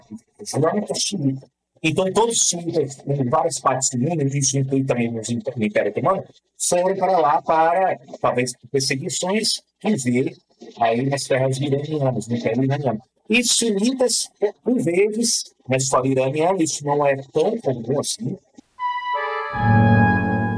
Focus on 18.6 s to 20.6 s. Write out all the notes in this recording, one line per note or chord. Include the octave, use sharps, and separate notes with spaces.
B5
G#4 A4 D5
F#1 A2 G#5